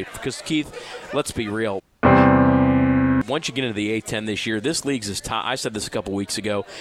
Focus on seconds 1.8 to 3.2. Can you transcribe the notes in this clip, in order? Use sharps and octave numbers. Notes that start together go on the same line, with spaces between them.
E2 C3 G3 C4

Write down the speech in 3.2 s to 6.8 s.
Once you get into the A10 this year, this league's as top. I said this a couple weeks ago.